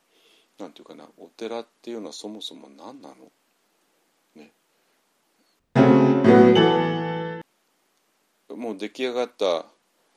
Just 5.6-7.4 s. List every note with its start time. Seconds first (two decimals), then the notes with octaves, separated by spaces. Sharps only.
5.75 C#3 A3 C4 C#4 F#4
6.24 A2 F#3 B3
6.55 E3 A4 F#7